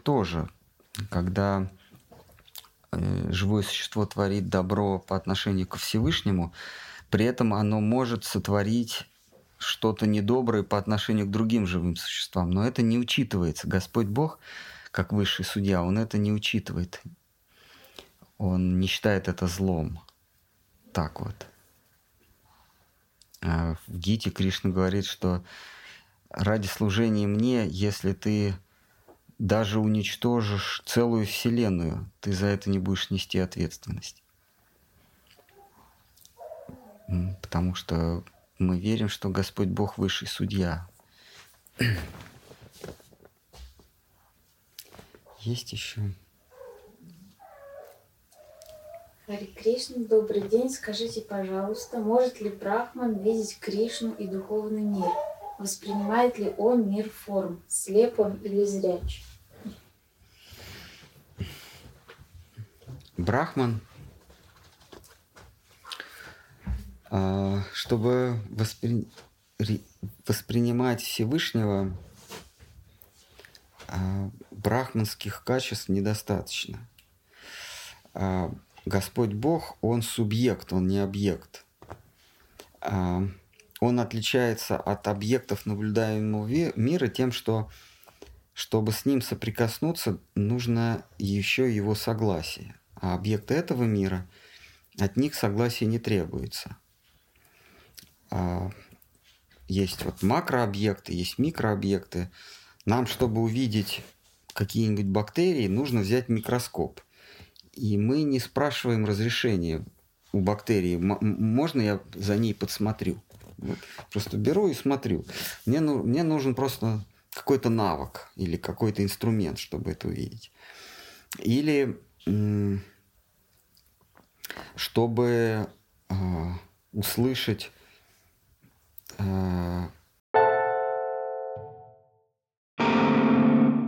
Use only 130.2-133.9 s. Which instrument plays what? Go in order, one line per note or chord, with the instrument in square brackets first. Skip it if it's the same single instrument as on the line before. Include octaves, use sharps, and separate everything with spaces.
[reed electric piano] A4 C5 E5 F#5 A5
[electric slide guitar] D3 A3 A#3 C4 G4 A#5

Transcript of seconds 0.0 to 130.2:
то же. Когда э, живое существо творит добро по отношению ко Всевышнему, при этом оно может сотворить что-то недоброе по отношению к другим живым существам. Но это не учитывается. Господь Бог, как высший судья, Он это не учитывает. Он не считает это злом. Так вот. А в Гите Кришна говорит, что ради служения мне, если ты даже уничтожишь целую вселенную, ты за это не будешь нести ответственность. Потому что мы верим, что Господь Бог высший судья. Есть еще. Хари Кришна, добрый день. Скажите, пожалуйста, может ли Брахман видеть Кришну и духовный мир? Воспринимает ли он мир форм? Слеп он или зряч? Брахман А, чтобы воспри... воспринимать Всевышнего, а, брахманских качеств недостаточно. А, Господь Бог, Он субъект, Он не объект. Он отличается от объектов наблюдаемого мира тем, что чтобы с ним соприкоснуться, нужно еще его согласие. А объекты этого мира, от них согласия не требуется– а, есть вот макрообъекты, есть микрообъекты. Нам, чтобы увидеть какие-нибудь бактерии, нужно взять микроскоп. И мы не спрашиваем разрешения у бактерии. Можно я за ней подсмотрю? Вот. Просто беру и смотрю. Мне, ну, мне нужен просто какой-то навык или какой-то инструмент, чтобы это увидеть. Или чтобы э, услышать э,